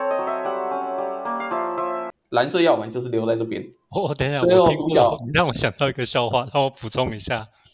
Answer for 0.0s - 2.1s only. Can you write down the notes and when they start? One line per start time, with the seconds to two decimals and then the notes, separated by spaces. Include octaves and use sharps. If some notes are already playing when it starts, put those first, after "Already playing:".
Already playing: C4 A4 C#5
0.10 D#5
0.19 F#3
0.27 E5
0.45 G3 F#5
0.71 C#4
0.98 G3
1.25 A#3
1.40 F5
1.51 F3 E5
1.77 F3 E5